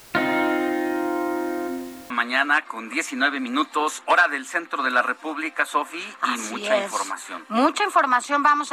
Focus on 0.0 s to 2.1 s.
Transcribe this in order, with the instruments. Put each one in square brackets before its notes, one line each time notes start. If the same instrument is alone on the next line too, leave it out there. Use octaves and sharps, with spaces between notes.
[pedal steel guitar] C4 D#4 F4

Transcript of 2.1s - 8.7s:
mañana con 19 minutos, hora del centro de la República, Sofi, y mucha información. Mucha información vamos